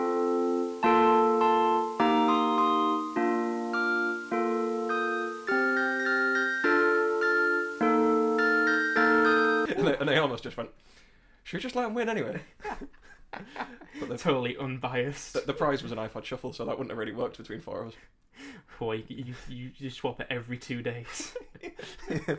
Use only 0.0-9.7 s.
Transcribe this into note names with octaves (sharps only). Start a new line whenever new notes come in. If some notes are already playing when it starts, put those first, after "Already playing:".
Already playing: C4 F4 A4
A#3 F4 A4 A5 C6
A5 C6
A#3 D#4 G4 A#5 D6
C6 D#6
C6 D#6
A#3 D4 F4
D6 F6
A#3 F4 A4
D#6 G6
C4 G4 F6 A6
G6 A#6
A#6
F6 A6
G6 A#6
D4 F4 A4 F6 A6
F6 A6
A#3 D#4 A4
F6 A6
G6 A#6
A#3 D#4 A4 F6 A6
D#6 G6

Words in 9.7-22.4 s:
and they, and they almost just went, "Should we just let them win anyway?" but the, totally unbiased. the, the prize was an iPod Shuffle, so that wouldn't have really worked between four of us. Boy, you, you, you just swap it every two days. yeah,